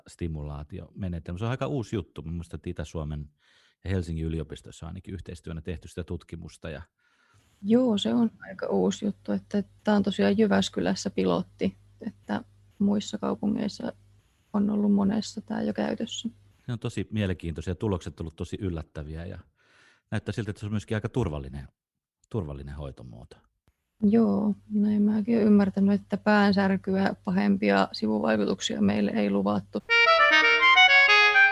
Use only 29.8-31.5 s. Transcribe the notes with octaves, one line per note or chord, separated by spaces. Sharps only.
A#4
E5
D5
D#4
A#4
C6
F#5
C#5
G#4
G5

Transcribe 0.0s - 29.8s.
stimulaatiomenetelmä. Se on aika uusi juttu. Minusta Itä-Suomen ja Helsingin yliopistossa on ainakin yhteistyönä tehty sitä tutkimusta. Ja... Joo, se on aika uusi juttu. Että tämä on tosiaan Jyväskylässä pilotti, että muissa kaupungeissa on ollut monessa tämä jo käytössä. Se on tosi mielenkiintoisia. Tulokset ovat olleet tosi yllättäviä ja näyttää siltä, että se on myöskin aika turvallinen, turvallinen hoitomuoto. Joo, näin mäkin olen ymmärtänyt, että päänsärkyä pahempia sivuvaikutuksia meille ei luvattu